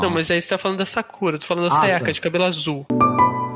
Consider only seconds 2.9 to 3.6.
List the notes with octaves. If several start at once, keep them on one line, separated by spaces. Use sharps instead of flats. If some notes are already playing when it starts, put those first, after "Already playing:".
Already playing: B2 A3 D4
D6
B5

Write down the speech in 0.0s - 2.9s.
Não, mas aí você tá falando da Sakura, eu tô falando da Ah, Sayaka, tá. de cabelo azul.